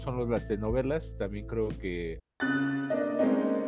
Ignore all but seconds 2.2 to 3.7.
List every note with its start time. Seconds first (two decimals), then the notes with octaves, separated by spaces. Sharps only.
2.40 C#3 F#6 A6
2.90 A#3 D4 D#5
3.19 G#3 A#3 C4 C#4 D#4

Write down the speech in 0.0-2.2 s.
solo las telenovelas, también creo que